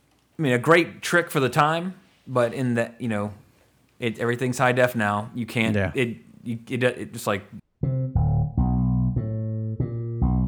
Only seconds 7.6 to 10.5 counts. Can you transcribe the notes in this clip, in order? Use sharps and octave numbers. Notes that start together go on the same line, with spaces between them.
C3
D1
B1
A2
A#2
B1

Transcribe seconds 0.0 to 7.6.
I mean, a great trick for the time, but in that you know, it everything's high def now. You can't. Yeah. It you, it, it just like